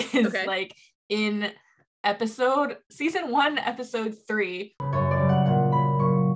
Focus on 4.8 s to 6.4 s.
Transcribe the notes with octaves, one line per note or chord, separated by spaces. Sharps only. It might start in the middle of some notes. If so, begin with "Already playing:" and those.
Already playing: C#3 B4
F#2 C#5
D5
C#3 G3
F#5
A#2 F#5
F#3 B5
A#2 C#6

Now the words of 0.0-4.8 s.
Is Okay. like in episode season one episode three